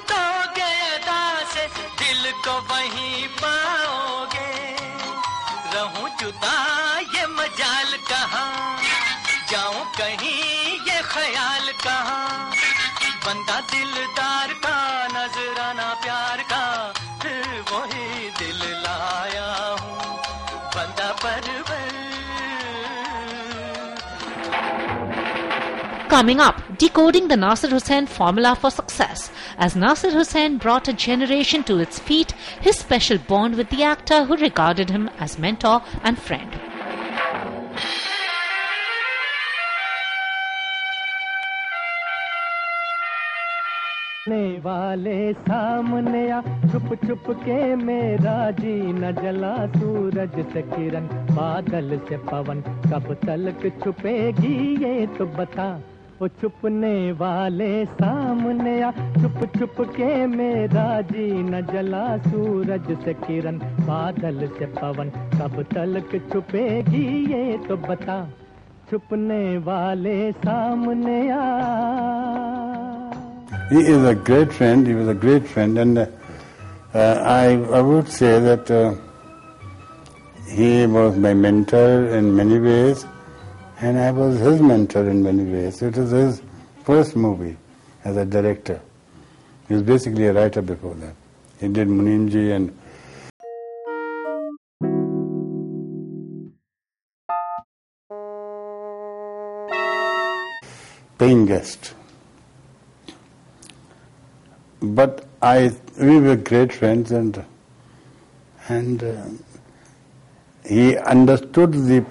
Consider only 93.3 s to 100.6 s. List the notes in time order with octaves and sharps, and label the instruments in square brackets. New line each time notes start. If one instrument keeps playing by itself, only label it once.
[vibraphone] A#4 F5
[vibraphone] D#4 [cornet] A#4
[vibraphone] D4 [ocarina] D#5
[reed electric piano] D#3 G3 C4 E4 F#4
F5 A5 D#6
[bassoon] G#3
[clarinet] F#4 [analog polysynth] E5 [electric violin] A#5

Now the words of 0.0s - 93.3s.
दोगे अदा से दिल को वहीं पाओगे बंदा दिलदार का नजराना प्यार का फिर वही दिल लाया हूँ बंदा परवर Coming up, decoding the Nasir Hussain formula for success. As Nasir Hussain brought a generation to its feet, his special bond with the actor who regarded him as mentor and friend. वाले सामने आ। छुप छुप के मेरा जी न जला सूरज से किरण। बादल से पवन कब तलक छुपेगी ये तो बता। वो छुपने वाले सामने आ। छुप छुप के मेरा जी न जला सूरज से किरण। बादल से पवन कब तलक छुपेगी ये तो बता। छुपने वाले सामने आ। He is a great friend. He was a great friend, and uh, I, I would say that uh, he was my mentor in many ways, and I was his mentor in many ways. It was his first movie as a director. He was basically a writer before that. He did Munimji and